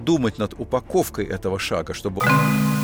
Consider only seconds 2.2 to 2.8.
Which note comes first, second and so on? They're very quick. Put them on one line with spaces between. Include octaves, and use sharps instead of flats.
B2 G#3 D3 C4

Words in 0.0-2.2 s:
думать над упаковкой этого шага, чтобы